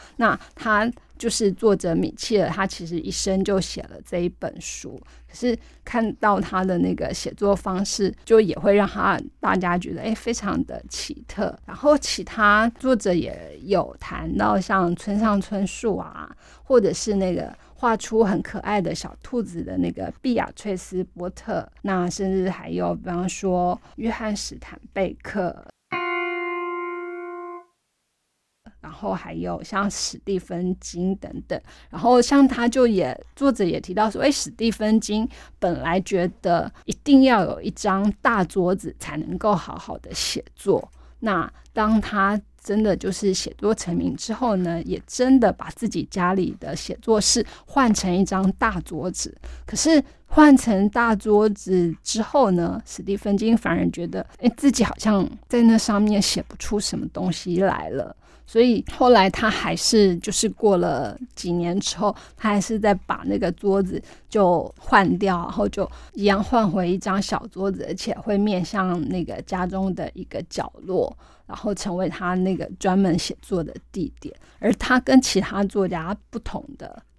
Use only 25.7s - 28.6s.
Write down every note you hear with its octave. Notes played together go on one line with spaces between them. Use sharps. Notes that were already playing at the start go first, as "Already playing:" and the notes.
F4 F#4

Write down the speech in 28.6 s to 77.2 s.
然后还有像史蒂芬金等等，然后像他就也作者也提到说，哎，史蒂芬金本来觉得一定要有一张大桌子才能够好好的写作，那当他。真的就是写作成名之后呢，也真的把自己家里的写作室换成一张大桌子。可是换成大桌子之后呢，史蒂芬金反而觉得，哎，自己好像在那上面写不出什么东西来了。所以后来他还是就是过了几年之后，他还是在把那个桌子就换掉，然后就一样换回一张小桌子，而且会面向那个家中的一个角落。然后成为他那个专门写作的地点，而他跟其他作家不同的